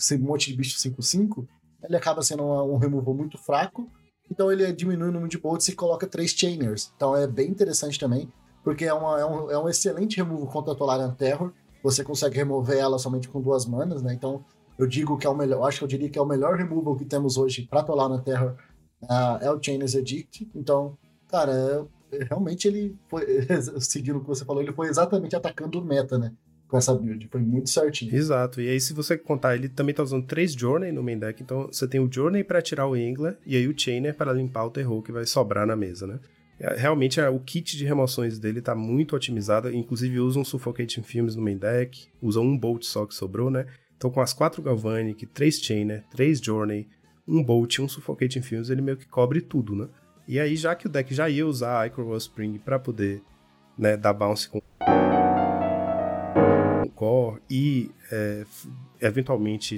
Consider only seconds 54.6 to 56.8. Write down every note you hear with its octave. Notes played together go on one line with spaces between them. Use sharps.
F#5
F#2 D#3 F#3 B3 D4 G5
F#5
F5
E5
E5
D#5
G#1 G2 D#3 G#3 B3 C#5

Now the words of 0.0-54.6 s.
esse monte de bicho 5-5, ele acaba sendo um, um removal muito fraco. Então ele diminui o número de bolts e coloca três chainers. Então é bem interessante também, porque é, uma, é, um, é um excelente removal contra a Tolarian Terror. Você consegue remover ela somente com duas manas, né? Então eu digo que é o melhor, acho que eu diria que é o melhor removal que temos hoje para Tolarian Terror é o Chainers Edict. Então, cara, é, realmente ele foi, seguindo o que você falou, ele foi exatamente atacando o meta, né? com essa build. Foi muito certinho. Exato. E aí, se você contar, ele também tá usando três Journey no main deck. Então, você tem o Journey para tirar o Angler e aí o Chainer para limpar o terror que vai sobrar na mesa, né? É, realmente, é, o kit de remoções dele tá muito otimizado. Inclusive, usa um Suffocating Films no main deck. Usa um Bolt só que sobrou, né? Então, com as quatro Galvanic, três Chainer, três Journey, um Bolt e um Suffocating Films, ele meio que cobre tudo, né? E aí, já que o deck já ia usar a Icor Spring para poder né, dar bounce com